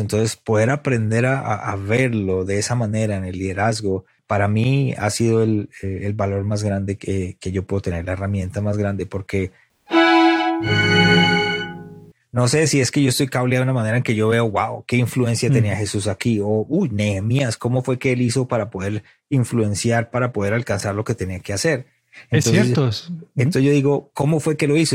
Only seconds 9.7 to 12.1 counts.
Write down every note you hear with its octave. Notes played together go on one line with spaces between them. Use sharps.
E4 F#5 G#5
G#1 F3 G#4 F#6 C#7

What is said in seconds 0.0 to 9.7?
Entonces, poder aprender a verlo de esa manera en el liderazgo, para mí ha sido el, eh, valor más grande que, yo puedo tener, la herramienta más grande, porque